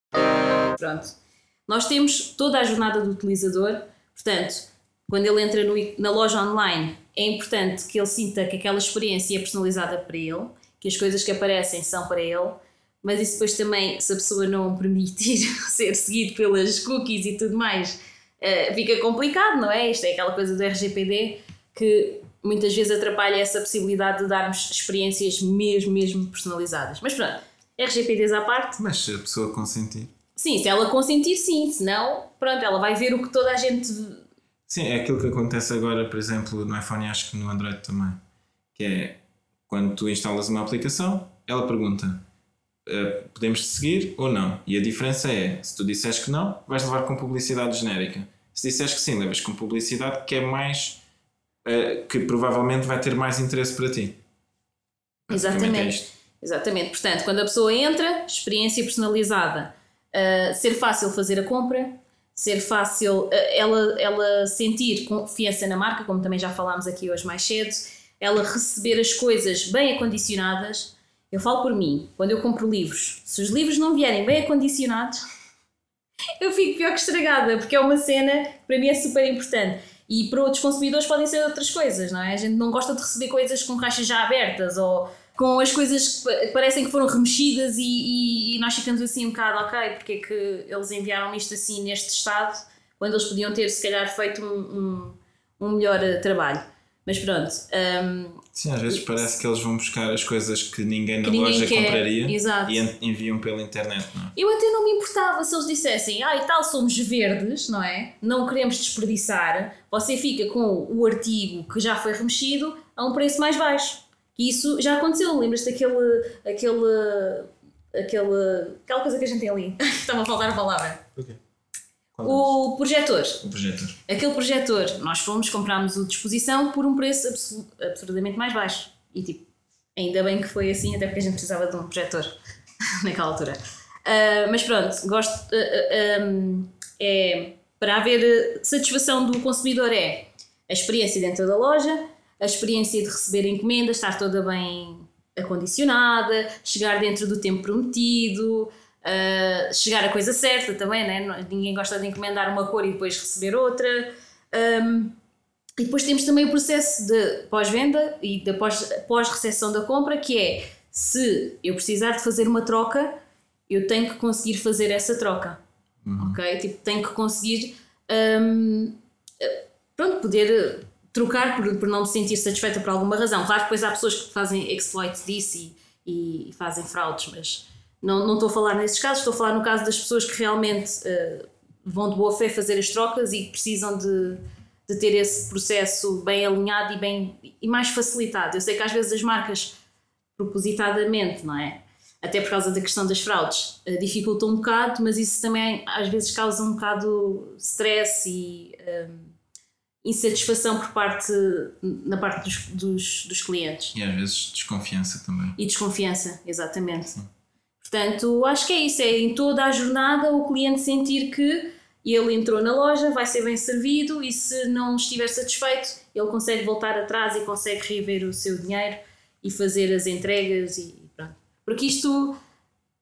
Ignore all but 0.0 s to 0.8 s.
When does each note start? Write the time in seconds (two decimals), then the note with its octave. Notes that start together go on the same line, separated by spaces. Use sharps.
0.15 C3 D#3 G3 C4 D#4 D#5
0.51 C5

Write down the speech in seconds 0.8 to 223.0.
Pronto. Nós temos toda a jornada do utilizador, portanto, quando ele entra no na loja online, é importante que ele sinta que aquela experiência é personalizada para ele, que as coisas que aparecem são para ele, mas isso depois também, se a pessoa não permitir ser seguido pelas cookies e tudo mais, eh, fica complicado, não é? Isto é aquela coisa do RGPD que muitas vezes atrapalha essa possibilidade de darmos experiências mesmo, mesmo personalizadas. Mas pronto, RGPDs à parte, Mas se a pessoa consentir. Sim, se ela consentir, sim, senão, pronto, ela vai ver o que toda a gente Sim, é aquilo que acontece agora, por exemplo, no iPhone e acho que no Android também. Que é quando tu instalas uma aplicação, ela pergunta: "Eh, podemos te seguir ou não? E a diferença é: se tu disseres que não, vais levar com publicidade genérica. Se disseres que sim, levas com publicidade que é mais. eh, que provavelmente vai ter mais interesse para ti. É Exatamente. isto. Exatamente. Portanto, quando a pessoa entra, experiência personalizada, uh, ser fácil fazer a compra, ser fácil uh, ela, ela sentir confiança na marca, como também já falámos aqui hoje mais cedo, ela receber as coisas bem acondicionadas. Eu falo por mim, quando eu compro livros, se os livros não vierem bem acondicionados, eu fico pior que estragada, porque é uma cena que para mim é super importante. E para outros consumidores podem ser outras coisas, não é? A gente não gosta de receber coisas com caixas já abertas ou com as coisas que pa- parecem que foram remexidas e, e- e nós ficamos assim um bocado, ok, porque é que eles enviaram isto assim neste estado quando eles podiam ter se calhar feito um, um, um melhor eh, trabalho. Mas pronto, hum, Sim, às vezes parece que eles vão buscar as coisas que ninguém na Que ninguém loja quer. compraria Exato. e en- enviam pela internet, não é? Eu até não me importava se eles dissessem, ah, e tal, somos verdes, não é? Não queremos desperdiçar. Você fica com o artigo que já foi remexido a um preço mais baixo. E isso já aconteceu. Lembras-te daquele. aquele. aquele. aquela coisa que a gente tem ali? Estava a faltar a palavra. O projetor. O projetor. Aquele projetor, nós fomos, comprámos o disposição por um preço absu- absurdamente mais baixo. E tipo, ainda bem que foi assim, até porque a gente precisava de um projetor naquela altura. Ah, mas pronto, gosto. ah, ah, um, é, para haver satisfação do consumidor é a experiência dentro da loja, a experiência de receber encomendas, estar toda bem acondicionada, chegar dentro do tempo prometido, ah, chegar a coisa certa também, né? Ninguém gosta de encomendar uma cor e depois receber outra. Um, e depois temos também o processo de pós-venda e da pós- pós-recepção da compra, que é se eu precisar de fazer uma troca, eu tenho que conseguir fazer essa troca. Ok? Tipo, tenho que conseguir eh, pronto, poder trocar por, por não me sentir satisfeita por alguma razão. Claro que depois há pessoas que fazem exploit disso e, e fazem fraudes, mas não, não estou a falar nesses casos, estou a falar no caso das pessoas que realmente eh, vão de boa fé fazer as trocas e precisam de, de ter esse processo bem alinhado e, bem, e mais facilitado. Eu sei que às vezes as marcas, propositadamente, não é? Até por causa da questão das fraudes, eh, dificultam um bocado, mas isso também às vezes causa um bocado stress e hum, insatisfação por parte, na parte dos, dos, dos clientes. E às vezes desconfiança também. E desconfiança, exatamente. Portanto, acho que é isso, é em toda a jornada o cliente sentir que ele entrou na loja, vai ser bem servido e se não estiver satisfeito, ele consegue voltar atrás e consegue rever o seu dinheiro e fazer as entregas e pronto. Porque isto,